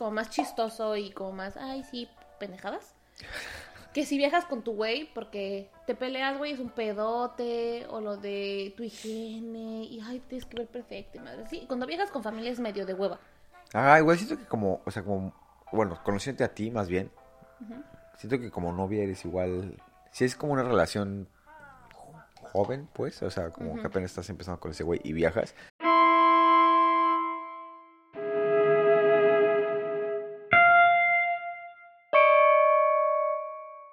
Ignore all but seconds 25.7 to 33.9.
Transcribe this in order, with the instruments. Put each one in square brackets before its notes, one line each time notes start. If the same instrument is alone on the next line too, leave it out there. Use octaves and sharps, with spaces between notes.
[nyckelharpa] E4 C6
[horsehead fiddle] G#4 E5
[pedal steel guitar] F5
[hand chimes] D5 D#5 C#6 C#7 D7